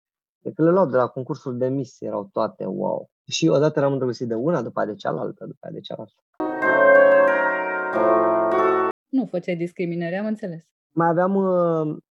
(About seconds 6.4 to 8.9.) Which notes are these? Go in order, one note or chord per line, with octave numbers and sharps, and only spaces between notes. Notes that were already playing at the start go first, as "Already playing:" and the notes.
Already playing: C3 D#3 D#4 F#4 A4
C#3 F#3 A3 C5
C#5
C5
A#4
A2 F3 A3
F#4
A4